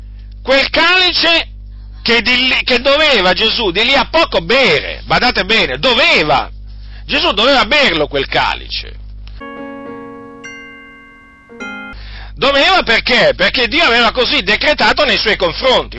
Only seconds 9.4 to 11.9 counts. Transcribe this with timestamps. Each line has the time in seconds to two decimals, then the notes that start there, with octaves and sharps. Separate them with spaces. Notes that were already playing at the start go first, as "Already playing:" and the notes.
Already playing: A#3 C#4 C#6 G#6 C#7 F7
9.56 A#3 C#4
9.85 A#3 C#4
10.44 G6 C7 F7
11.49 A#3
11.60 G#3 C4 F6 C7 D#7 G7